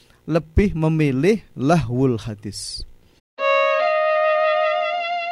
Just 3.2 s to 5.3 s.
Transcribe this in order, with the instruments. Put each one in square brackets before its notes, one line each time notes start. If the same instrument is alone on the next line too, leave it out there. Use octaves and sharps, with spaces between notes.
[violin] C#5 [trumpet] D#5
[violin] F5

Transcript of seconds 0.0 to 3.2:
Lebih memilih lahwul hadis.